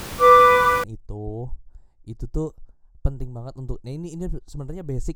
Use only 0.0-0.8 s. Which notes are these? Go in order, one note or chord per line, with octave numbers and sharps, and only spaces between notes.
B4 D6